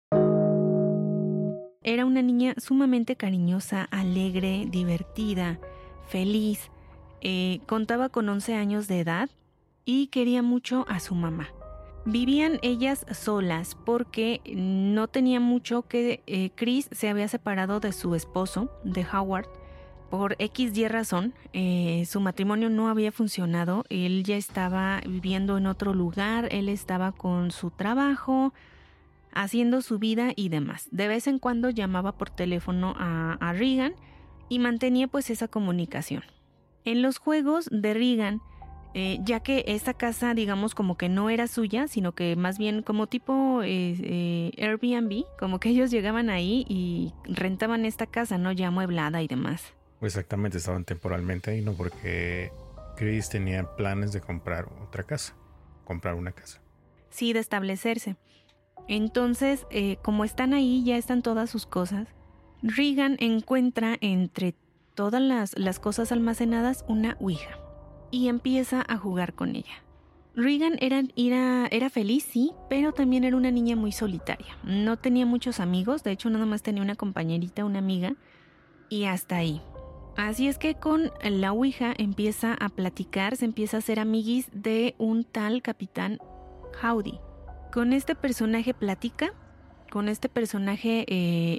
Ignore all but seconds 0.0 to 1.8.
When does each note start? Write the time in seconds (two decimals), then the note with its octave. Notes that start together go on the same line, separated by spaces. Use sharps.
0.12 D#3 G#3 F#4 D#5